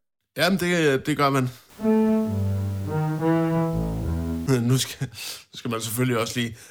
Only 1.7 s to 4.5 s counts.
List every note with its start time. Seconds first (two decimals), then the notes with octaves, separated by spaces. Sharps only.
1.81 A3
2.24 G2
2.87 D#3
3.21 E3
3.73 A1
4.03 E2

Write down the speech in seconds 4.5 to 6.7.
Nu skal, nu skal man selvfølgelig også lige...